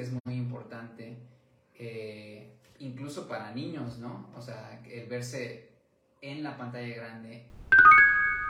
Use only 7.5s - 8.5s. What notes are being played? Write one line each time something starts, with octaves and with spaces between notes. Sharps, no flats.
G6
F#6
D#6
C#7
G#6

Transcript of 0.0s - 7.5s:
es muy importante, eh, incluso para niños, ¿no? O sea, el verse en la pantalla grande,